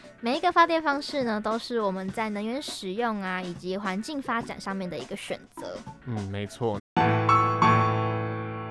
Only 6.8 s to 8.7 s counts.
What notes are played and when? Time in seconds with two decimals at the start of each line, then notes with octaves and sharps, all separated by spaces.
6.96 A2 E3 F#5 A5
7.29 C#6 E6
7.62 A2 E3 A5 C#6